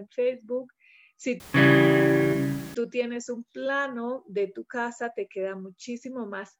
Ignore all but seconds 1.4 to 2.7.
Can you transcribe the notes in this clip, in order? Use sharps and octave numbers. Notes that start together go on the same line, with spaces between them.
C#3 E3 G3